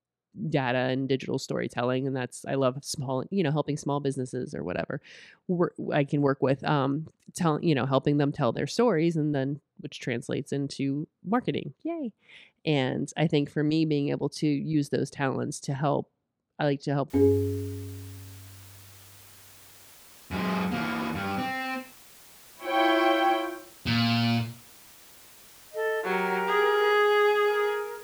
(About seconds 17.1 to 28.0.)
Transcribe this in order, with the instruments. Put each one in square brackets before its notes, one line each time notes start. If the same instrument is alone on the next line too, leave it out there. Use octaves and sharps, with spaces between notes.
[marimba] G2 C#4 G#4
[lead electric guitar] F#2 G#3
E3 A#3
G2
C4
[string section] E4 F4 C#5 G5
[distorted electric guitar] A#2
[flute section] A4 D#5
[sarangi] F#3 [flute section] G4 A#4
[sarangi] G#4
[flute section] A#4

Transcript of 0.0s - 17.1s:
data and digital storytelling, and that's I love small you know helping small businesses or whatever. Work, I can work with um telling you know helping them tell their stories, and then which translates into marketing. Yay! And I think for me, being able to use those talents to help I like to help